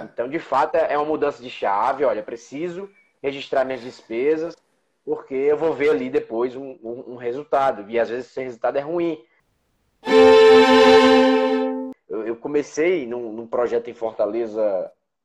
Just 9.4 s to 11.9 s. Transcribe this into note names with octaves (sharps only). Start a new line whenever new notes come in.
C4 A4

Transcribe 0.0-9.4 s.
Então, de fato, é uma mudança de chave. Olha, preciso registrar minhas despesas porque eu vou ver ali depois um, um, um resultado. E às vezes esse resultado é ruim.